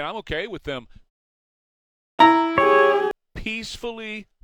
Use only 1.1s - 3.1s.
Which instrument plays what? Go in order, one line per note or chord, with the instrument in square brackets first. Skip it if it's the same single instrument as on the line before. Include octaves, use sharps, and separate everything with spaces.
[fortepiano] E4 [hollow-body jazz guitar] A#5
[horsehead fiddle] G4 G#4 [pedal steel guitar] C#5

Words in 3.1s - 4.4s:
peacefully